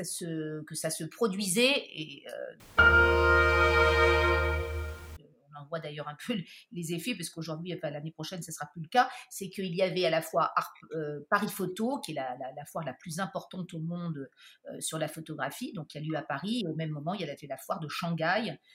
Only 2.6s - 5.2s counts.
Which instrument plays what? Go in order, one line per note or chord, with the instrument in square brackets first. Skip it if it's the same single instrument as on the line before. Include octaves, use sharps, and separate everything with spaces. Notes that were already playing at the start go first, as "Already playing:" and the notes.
[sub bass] D#2 [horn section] F3 A#4 D#5 [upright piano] F6